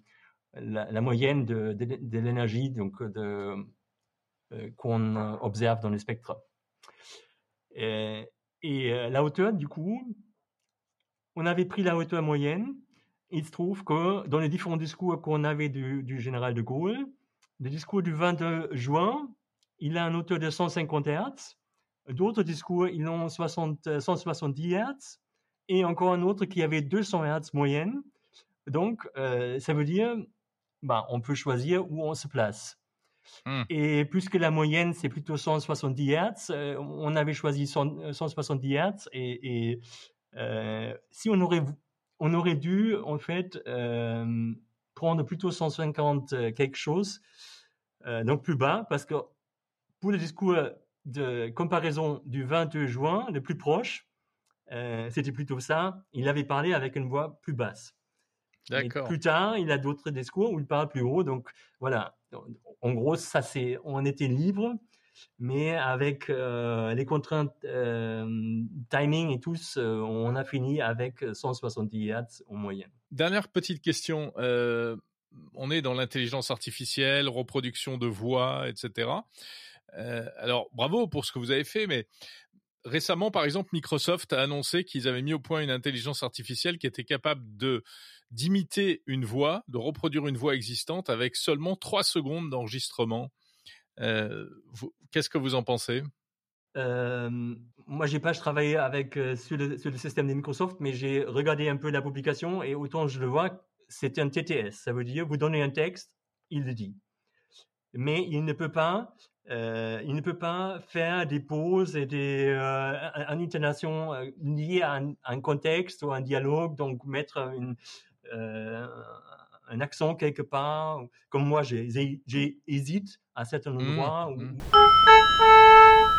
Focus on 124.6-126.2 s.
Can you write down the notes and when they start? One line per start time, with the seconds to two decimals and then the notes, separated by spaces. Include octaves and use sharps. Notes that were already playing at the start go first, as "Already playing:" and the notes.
124.74 G#4 E6
125.07 A4 G#6
125.41 A4